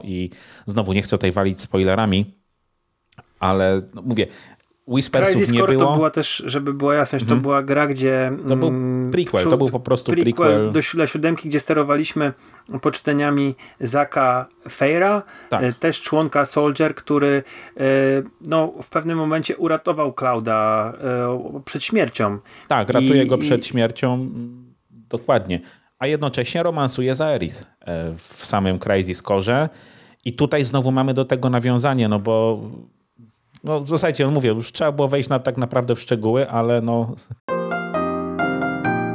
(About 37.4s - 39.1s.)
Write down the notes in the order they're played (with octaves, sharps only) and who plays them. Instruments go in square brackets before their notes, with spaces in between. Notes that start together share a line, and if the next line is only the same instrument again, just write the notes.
[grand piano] F3 A#3 G4 [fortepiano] C5
[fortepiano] F5
[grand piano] F2 F3 D#4 G4 [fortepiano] D#5
[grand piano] F2 C3 D#3 G3 C4 [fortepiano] F5
[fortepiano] F5
[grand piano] A#2 F3 D#4 G4 [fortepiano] G5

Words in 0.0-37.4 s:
i znowu nie chcę tutaj walić spoilerami, ale no, mówię, Whispersów Crazy nie Score było. to była też, żeby była jasność, to była gra, gdzie... To był mm, prequel, to był po prostu prequel, prequel. do dla siódemki, gdzie sterowaliśmy poczyteniami Zaka Feira, Tak. e, też członka Soldier, który e, no, w pewnym momencie uratował Clouda e, przed śmiercią. Tak, ratuje I- go i- przed śmiercią, mm, dokładnie. A jednocześnie romansuje za Aerith w samym Crazy Score. I tutaj znowu mamy do tego nawiązanie, no bo no, zasadzie, no mówię, już trzeba było wejść na, tak naprawdę w szczegóły, ale no,